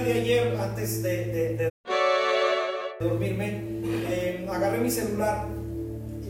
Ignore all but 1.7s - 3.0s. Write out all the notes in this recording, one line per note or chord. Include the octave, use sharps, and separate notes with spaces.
F#4 A4 C#5 D5 E5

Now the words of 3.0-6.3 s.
dormirme, eh, agarré mi celular y